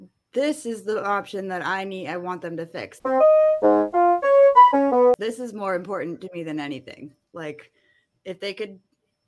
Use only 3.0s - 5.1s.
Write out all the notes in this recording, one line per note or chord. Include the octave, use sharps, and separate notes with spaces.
C4
D#5
G#2
F4
C#5
B5
C#4
B3